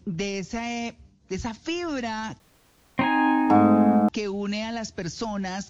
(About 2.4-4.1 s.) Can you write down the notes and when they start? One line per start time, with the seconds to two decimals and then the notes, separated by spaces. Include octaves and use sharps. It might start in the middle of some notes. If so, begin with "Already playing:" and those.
2.99 C4 D#4 G#5
3.50 G#2 A3